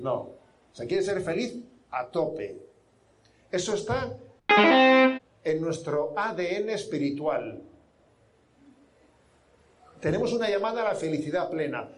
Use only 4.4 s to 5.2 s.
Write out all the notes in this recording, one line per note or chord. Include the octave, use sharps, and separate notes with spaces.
G#4
G#3
E4
C4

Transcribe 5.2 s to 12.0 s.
en nuestro ADN espiritual. Tenemos una llamada a la felicidad plena.